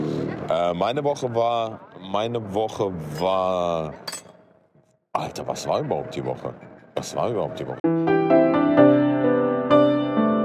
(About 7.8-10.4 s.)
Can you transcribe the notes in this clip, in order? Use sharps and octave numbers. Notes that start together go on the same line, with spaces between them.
E3
G4 G5
C4 E4 E5
D4 D5
C3 D4 D5
B3
C3 D4 D5
A3